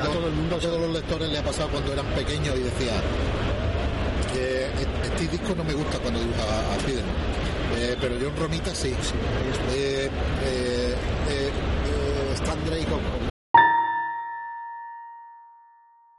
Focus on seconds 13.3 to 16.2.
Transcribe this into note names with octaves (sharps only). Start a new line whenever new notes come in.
A#5 A6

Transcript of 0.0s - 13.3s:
a todo el mundo. a todos los lectores le ha pasado cuando eran pequeños y decía, eh, este disco no me gusta cuando dibujaba a Spiderman. Eh, pero John Romita sí. Eh, eh, eh, eh, Stan Drake, como,